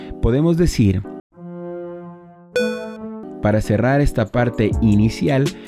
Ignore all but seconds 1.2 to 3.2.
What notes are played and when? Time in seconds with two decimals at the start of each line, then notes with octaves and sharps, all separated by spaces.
1.38 F3
2.56 A3 B4